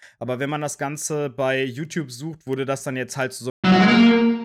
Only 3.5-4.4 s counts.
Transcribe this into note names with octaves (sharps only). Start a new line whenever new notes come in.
F#3
F#4
G#3
A#3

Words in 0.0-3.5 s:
Aber wenn man das Ganze bei YouTube sucht, wurde das dann jetzt halt zu so